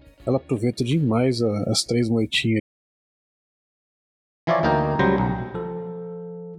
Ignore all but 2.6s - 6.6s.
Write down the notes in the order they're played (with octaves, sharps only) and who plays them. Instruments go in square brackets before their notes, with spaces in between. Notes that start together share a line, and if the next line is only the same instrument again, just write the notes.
[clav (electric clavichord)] E3 F3 E4 F4 C#5 D5
D2 A#3 D#4 A#4 G5
C#2 F#3 G3 C5 A#5
B1
[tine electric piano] F3 A4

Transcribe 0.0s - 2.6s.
Ela aproveita demais as três moitinhas